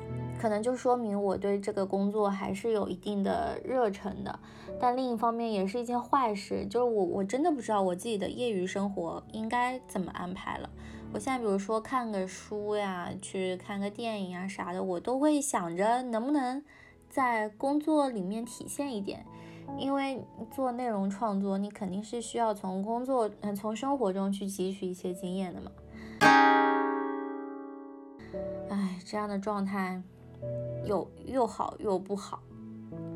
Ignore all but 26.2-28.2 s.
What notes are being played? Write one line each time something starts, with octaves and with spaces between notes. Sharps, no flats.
C#4 D#4 G4 G#4